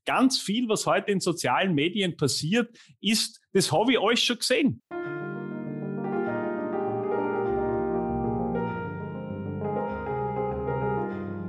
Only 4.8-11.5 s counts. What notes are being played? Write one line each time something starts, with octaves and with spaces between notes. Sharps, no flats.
D#4 F4
D3
G3
A#3
D#4
D3
G3
A#3
G4
F4 G#4
A#2 D#4
G#3 F4
D4
G4 G#4
A#2 G4
G#3 G#4
A#4
D4 G#4
A#3 G4
C2 F4
D#4
A#2 F4
F3
F4
A#3 G4
C2
A#2 G#4
F3
C4 A#4
G2
D3
G#3
C4
G2
D3
G#3 G#4
C4 A#4
D2
C3 G#4
G3
C4 G#4
D2 G#4
C3 A#4
G3 G#4
D#4 F4
G2
F3